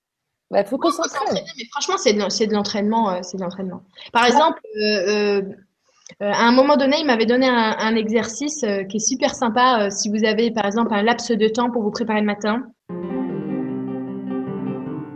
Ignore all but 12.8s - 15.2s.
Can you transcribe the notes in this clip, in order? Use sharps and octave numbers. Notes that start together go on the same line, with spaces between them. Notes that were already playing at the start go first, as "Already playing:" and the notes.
F3 G#3
G3
C4 G4
F3
D#3 G3
D#3
C4 G4
C3
G3
C4 G4
G3
C4 G4
D3 G3
C3
D3 C4 G4
C3
D3 D#3